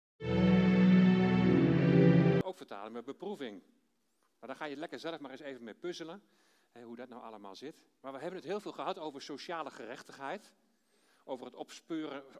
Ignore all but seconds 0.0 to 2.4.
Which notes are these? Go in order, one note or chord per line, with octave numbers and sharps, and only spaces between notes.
E2 B2 F#3 A4
A4
F2 C#3 E3
G4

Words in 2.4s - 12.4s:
ook vertalen met beproeving. Maar dan ga je lekker zelf maar eens even mee puzzelen, hoe dat nou allemaal zit. Maar we hebben het heel veel gehad over sociale gerechtigheid over het opsporen,